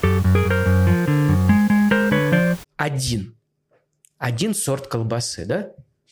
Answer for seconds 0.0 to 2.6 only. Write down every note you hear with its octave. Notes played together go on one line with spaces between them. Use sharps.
F#2 G4 A4
F#2
G#4 A#4
F#2
A#4 C5
F#2
F3
D3
F#2
G#3
G#3
G#3 A#4 C5
D3 B4 C#5
F3 C5 D5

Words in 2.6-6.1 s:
Один. Один сорт колбасы, да?